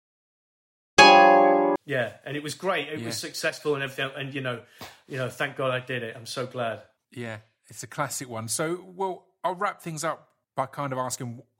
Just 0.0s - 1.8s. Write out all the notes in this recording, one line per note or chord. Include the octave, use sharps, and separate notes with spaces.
F3 G3 D4 G#4 C#5 G#5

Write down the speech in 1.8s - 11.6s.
Yeah, and it was great. It Yeah. was successful and everything. And you know, you know, thank God I did it. I'm so glad. Yeah, it's a classic one. So, well, I'll wrap things up by kind of asking